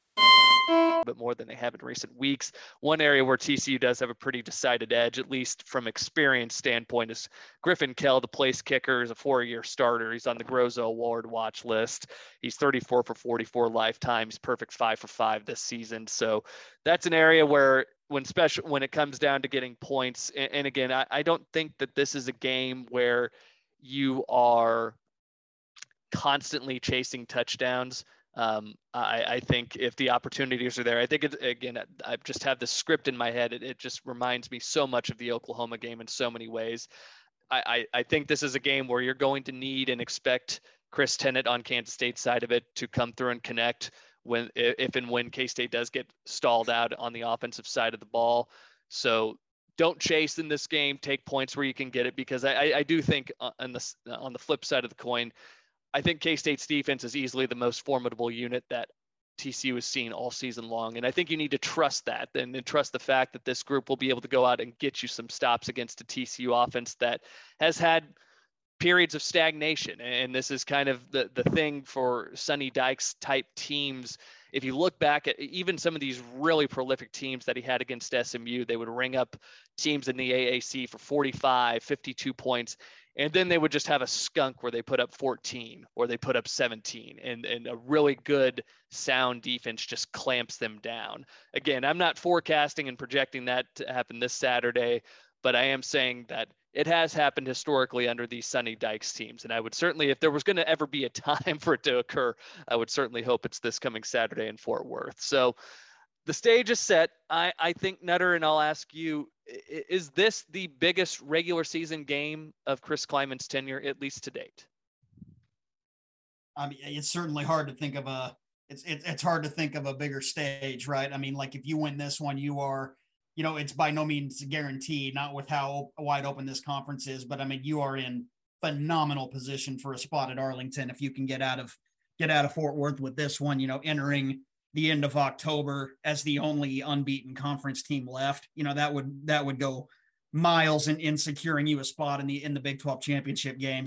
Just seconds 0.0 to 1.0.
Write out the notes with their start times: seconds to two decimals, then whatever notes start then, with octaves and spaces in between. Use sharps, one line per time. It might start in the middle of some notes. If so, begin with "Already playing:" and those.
0.18 C6
0.69 E4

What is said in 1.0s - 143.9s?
bit more than they have in recent weeks. One area where TCU does have a pretty decided edge, at least from experience standpoint, is Griffin Kell, the place kicker, is four-year starter. He's on the Groza Award watch list. He's 34 for 44 lifetimes, perfect five for five this season. So that's an area where when special when it comes down to getting points, and, and again, I, I don't think that this is a game where you are constantly chasing touchdowns. Um, I, I, think if the opportunities are there, I think it, again, I just have the script in my head. It, it, just reminds me so much of the Oklahoma game in so many ways. I, I, think this is a game where you're going to need and expect Chris Tennant on Kansas State side of it to come through and connect when if and when K State does get stalled out on the offensive side of the ball. So don't chase in this game. Take points where you can get it because I, I do think on the on the flip side of the coin, I think K State's defense is easily the most formidable unit that TCU has seen all season long. And I think you need to trust that and, and, trust the fact that this group will be able to go out and get you some stops against a TCU offense that has had periods of stagnation. And this is kind of the, the thing for Sonny Dykes type teams. If you look back at even some of these really prolific teams that he had against SMU, they would ring up teams in the AAC for 45, 52 points and then they would just have a skunk where they put up 14 or they put up 17 and, and a really good sound defense just clamps them down again i'm not forecasting and projecting that to happen this saturday but i am saying that it has happened historically under these Sonny Dykes teams. And I would certainly, if there was going to ever be a time for it to occur, I would certainly hope it's this coming Saturday in Fort Worth. So the stage is set. I, I think Nutter, and I'll ask you, is this the biggest regular season game of Chris Klieman's tenure, at least to date? I mean, it's certainly hard to think of a it's it, it's hard to think of a bigger stage, right? I mean, like if you win this one, you are, you know, it's by no means guaranteed, not with how wide open this conference is, but I mean, you are in phenomenal position for a spot at Arlington if you can get out of get out of Fort Worth with this one, you know, entering the end of October as the only unbeaten conference team left. You know, that would that would go miles in, in securing you a spot in the in the Big 12 championship game.